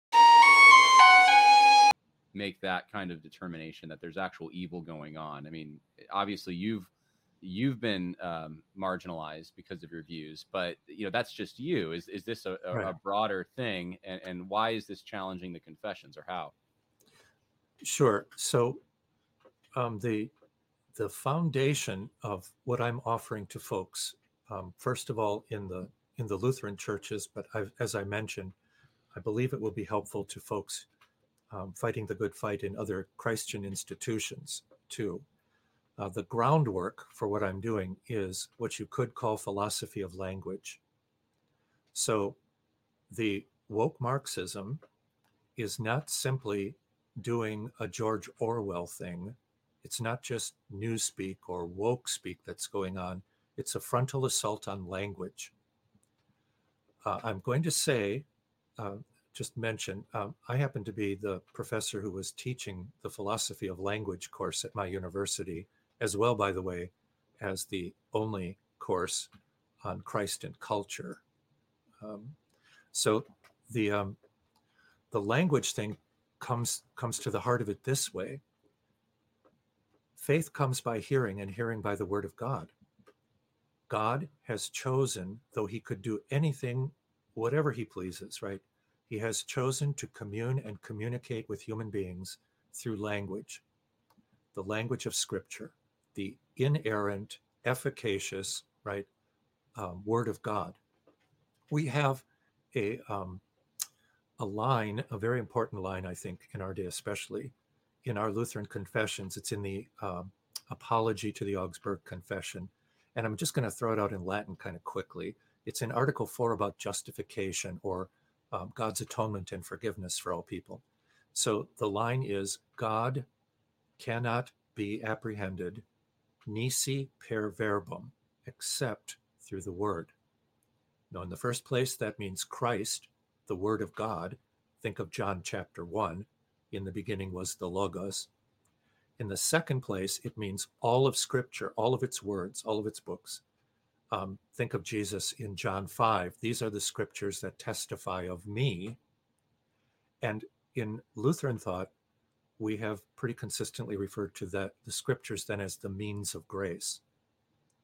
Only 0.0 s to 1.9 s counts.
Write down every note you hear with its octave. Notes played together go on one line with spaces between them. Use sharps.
A#5
C#6
C6
F#5
G#5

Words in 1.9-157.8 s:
make that kind of determination that there's actual evil going on? I mean, obviously you've you've been um, marginalized because of your views, but you know that's just you. Is is this a, a, right. a broader thing, and, and why is this challenging the confessions, or how? Sure. So um, the the foundation of what I'm offering to folks, um, first of all, in the in the Lutheran churches, but I've, as I mentioned, I believe it will be helpful to folks um, fighting the good fight in other Christian institutions too. Uh, the groundwork for what I'm doing is what you could call philosophy of language. So the woke Marxism is not simply doing a George Orwell thing. It's not just newspeak or woke speak that's going on. It's a frontal assault on language. Uh, I'm going to say, uh, just mention, um, I happen to be the professor who was teaching the philosophy of language course at my university as well, by the way, as the only course on Christ and culture. Um, so the um, the language thing comes comes to the heart of it this way. Faith comes by hearing, and hearing by the word of God. God has chosen, though He could do anything, whatever He pleases, right? He has chosen to commune and communicate with human beings through language, the language of Scripture the inerrant, efficacious, right, um, Word of God. We have a um, a line, a very important line, I think, in our day, especially in our Lutheran confessions. It's in the um, Apology to the Augsburg Confession, and I'm just going to throw it out in Latin kind of quickly. It's in Article Four about justification or um, God's atonement and forgiveness for all people. So the line is God cannot be apprehended nisi per verbum, except through the Word. Now, in the first place, that means Christ, the Word of God. Think of John chapter 1. In the beginning was the Logos. In the second place, it means all of Scripture, all of its words, all of its books. Um, think of Jesus in John 5. These are the scriptures that testify of me. And in Lutheran thought, we have pretty consistently referred to that the scriptures then as the means of grace.